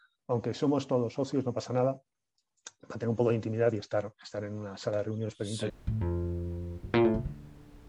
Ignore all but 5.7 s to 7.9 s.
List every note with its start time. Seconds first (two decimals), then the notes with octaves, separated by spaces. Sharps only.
5.87 A2
6.01 F2
6.83 G2
6.94 A#2
7.05 A2
7.14 C#3
7.25 D3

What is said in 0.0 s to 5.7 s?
aunque somos todos socios, no pasa nada, para tener un poco de intimidad y estar, estar en una sala de reuniones pequeñita